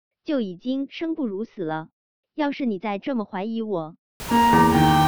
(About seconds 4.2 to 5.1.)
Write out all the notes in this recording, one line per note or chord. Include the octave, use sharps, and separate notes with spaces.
A#3 A#5
E2
D#3 G5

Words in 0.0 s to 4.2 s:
就已经生不如死了，要是你再这么怀疑我……”